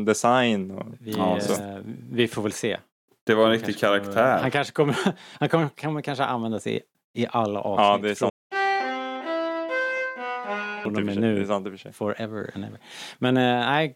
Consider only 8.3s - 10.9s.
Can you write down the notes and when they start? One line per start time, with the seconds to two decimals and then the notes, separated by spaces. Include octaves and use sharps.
8.53 G4
8.83 C4
9.23 E4
9.70 C5
10.17 B3
10.47 G#3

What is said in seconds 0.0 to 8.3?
design. Och, vi, ja, så. eh, vi får väl se. Det var en Han riktig kanske kommer- karaktär. Han kanske kommer, han kommer, kommer kanske användas i, i alla avsnitt ja, det är sant